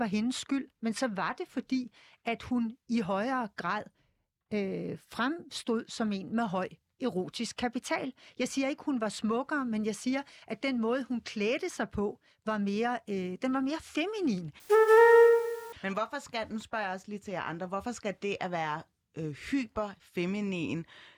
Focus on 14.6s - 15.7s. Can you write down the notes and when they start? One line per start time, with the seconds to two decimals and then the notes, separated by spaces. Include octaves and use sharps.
14.70 G#4
14.74 A4
14.87 A4
14.97 A#4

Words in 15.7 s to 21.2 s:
Men hvorfor skal, nu spørger jeg også lige til jer andre, hvorfor skal det at være øh, hyperfeminin